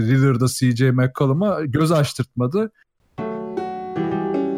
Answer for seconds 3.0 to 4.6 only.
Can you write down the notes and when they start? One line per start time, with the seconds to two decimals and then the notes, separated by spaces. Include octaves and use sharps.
3.18 F#3 A3
3.57 F#4
3.96 E3 G3
4.04 G#3
4.11 G3
4.34 C#4